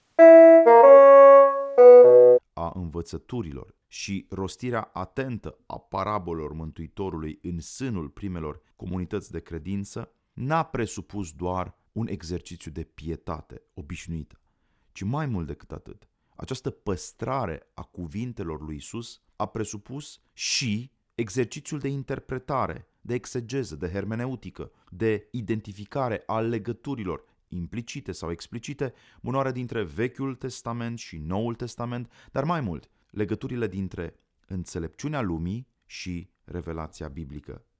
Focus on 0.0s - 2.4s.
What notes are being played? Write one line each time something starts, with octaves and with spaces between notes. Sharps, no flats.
E4
A#3
C#4
B3
B2